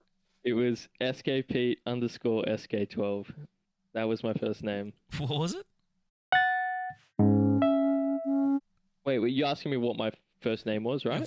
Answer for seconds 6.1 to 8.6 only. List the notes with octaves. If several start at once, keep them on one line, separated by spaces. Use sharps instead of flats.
F#5 A6
G#2 C#4
E5
C#4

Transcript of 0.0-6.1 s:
It was SKP underscore SK12. That was my first name. What was it?